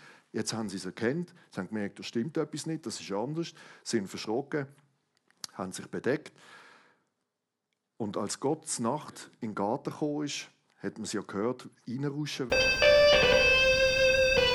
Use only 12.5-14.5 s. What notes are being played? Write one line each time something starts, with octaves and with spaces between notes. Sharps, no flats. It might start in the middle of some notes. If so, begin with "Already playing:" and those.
C5
D5
C5
B4
C5
B4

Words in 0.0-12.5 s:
Jetzt haben sie es erkannt, sie haben gemerkt, da stimmt etwas nicht, das ist anders, sind verschrocken, haben sich bedeckt. Und als Gott Nacht in den Garten gekommen ist, hat man sie ja gehört, reinrauschen,